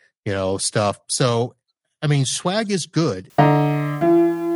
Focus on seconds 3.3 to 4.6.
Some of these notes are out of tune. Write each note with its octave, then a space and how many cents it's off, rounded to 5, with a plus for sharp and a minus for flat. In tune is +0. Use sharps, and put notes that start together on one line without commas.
D3 +0 D#5 +15 A#5 +0
E3 +40 F4 -45